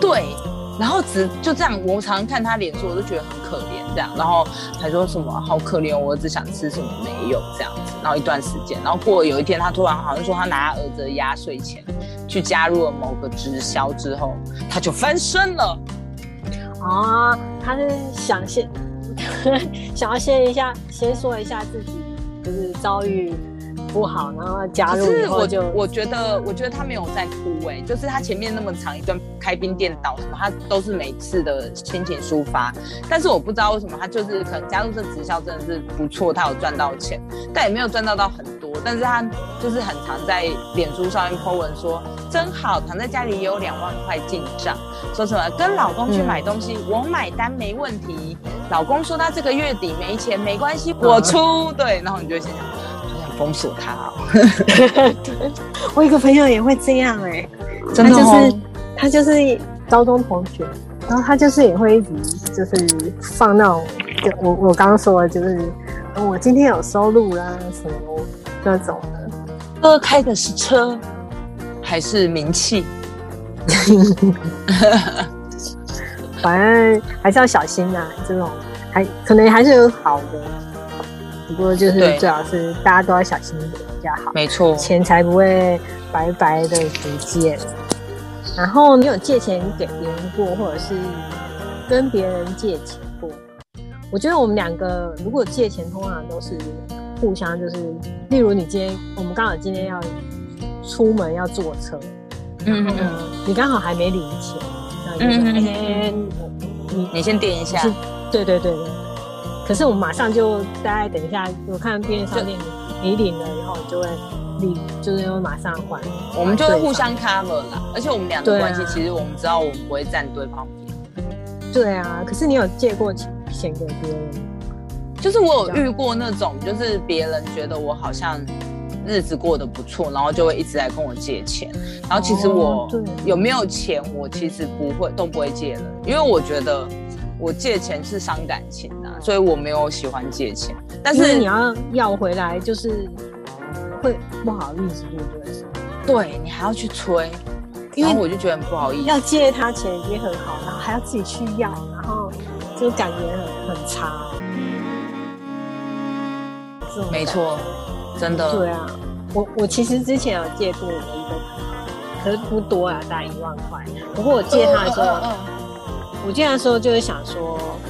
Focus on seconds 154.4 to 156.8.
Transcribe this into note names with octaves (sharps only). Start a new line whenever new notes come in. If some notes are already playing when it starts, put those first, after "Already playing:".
Already playing: A#2 F#3 A3 D#4 A#4
C4
C#4
C#4
C#3 A3 C#4 D#4